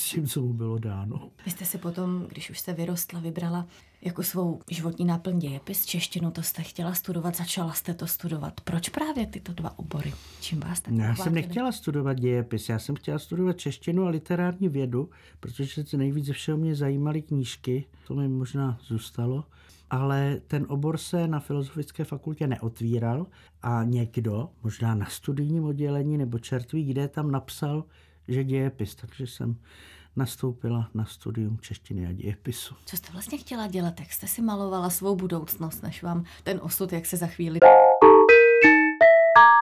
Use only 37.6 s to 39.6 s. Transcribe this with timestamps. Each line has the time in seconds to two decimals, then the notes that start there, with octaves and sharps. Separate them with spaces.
37.62 C5 D#5 F5 F#5 G#5 A5
38.02 D#4 G4 A4 A5 A#5 C#6
38.29 A#4 G6 B6 D#7
38.62 D#4 A6 C#7 E7
39.01 E5 A#6 B6
39.36 A#5 D6 G#6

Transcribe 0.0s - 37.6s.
s tím, co mu bylo dáno. Vy jste si potom, když už jste vyrostla, vybrala jako svou životní náplň dějepis, češtinu, to jste chtěla studovat, začala jste to studovat. Proč právě tyto dva obory? Čím vás tak Já jsem nechtěla studovat dějepis, já jsem chtěla studovat češtinu a literární vědu, protože se nejvíc ze všeho mě zajímaly knížky, to mi možná zůstalo ale ten obor se na Filozofické fakultě neotvíral a někdo, možná na studijním oddělení nebo čertví, kde tam napsal, že dějepis, takže jsem nastoupila na studium češtiny a dějepisu. Co jste vlastně chtěla dělat? Jak jste si malovala svou budoucnost, než vám ten osud, jak se za chvíli